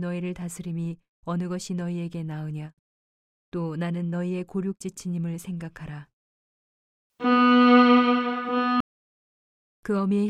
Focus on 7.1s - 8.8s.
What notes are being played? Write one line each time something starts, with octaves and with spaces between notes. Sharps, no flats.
B3
B3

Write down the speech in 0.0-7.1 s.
너희를 다스림이 어느 것이 너희에게 나으냐? 또 나는 너희의 고륙지친임을 생각하라.